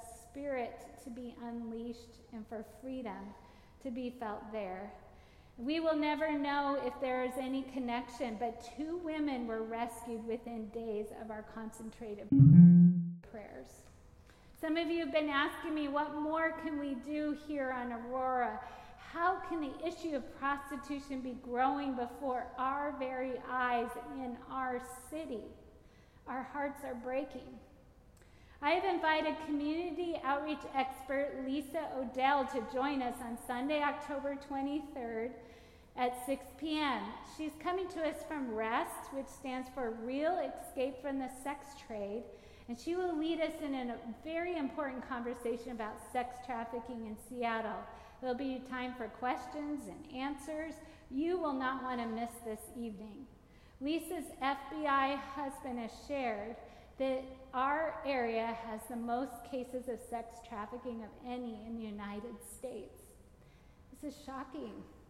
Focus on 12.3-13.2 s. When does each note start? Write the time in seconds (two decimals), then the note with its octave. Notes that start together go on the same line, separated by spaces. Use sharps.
12.32 C#4
12.39 C#3
12.46 D#3
12.53 F3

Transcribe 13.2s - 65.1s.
prayers. Some of you have been asking me, what more can we do here on Aurora? How can the issue of prostitution be growing before our very eyes in our city? Our hearts are breaking. I have invited community outreach expert Lisa Odell to join us on Sunday, October 23rd at 6 p.m. She's coming to us from REST, which stands for Real Escape from the Sex Trade, and she will lead us in a very important conversation about sex trafficking in Seattle. There'll be time for questions and answers. You will not want to miss this evening. Lisa's FBI husband has shared that our area has the most cases of sex trafficking of any in the United States. This is shocking